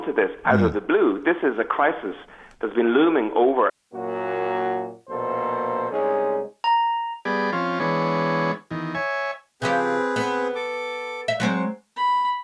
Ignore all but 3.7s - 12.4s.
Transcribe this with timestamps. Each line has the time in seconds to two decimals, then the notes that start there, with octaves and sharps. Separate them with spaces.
3.93 F#2 A#2 A#3 F#4
5.09 A#1 B2 A#3 A4 C5
5.91 C2 G#3 C#4 D#4 G#4
6.64 A#5
7.25 G3 B3 G#4 D5
7.52 F3 C4 C#4 F4
7.80 E3 G#3 B3 D4 C#5
8.71 E2 D#3
8.95 C#5 E5 G#5
9.62 C#3 F3 C4 G4 G#4 B4
10.16 B3
10.55 A4 D6
11.28 E5
11.40 F#3 G#3 C4 C#6
11.96 B5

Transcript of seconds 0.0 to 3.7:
to this out mm. of the blue. This is a crisis that's been looming over